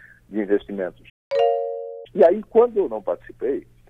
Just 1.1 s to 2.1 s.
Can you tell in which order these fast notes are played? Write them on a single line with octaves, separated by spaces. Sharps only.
C#5 A#4 F5